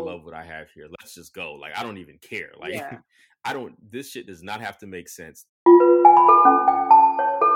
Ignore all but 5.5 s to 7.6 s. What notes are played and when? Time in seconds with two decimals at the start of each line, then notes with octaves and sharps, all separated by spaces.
5.66 F4
5.80 B4
6.05 G#5
6.17 B5
6.29 A4
6.45 C#4
6.68 G5
6.91 A5
7.19 C#5
7.42 A4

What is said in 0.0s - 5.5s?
love what I have here. Let's just go." Like I don't even care. Like yeah. I don't. This shit does not have to make sense.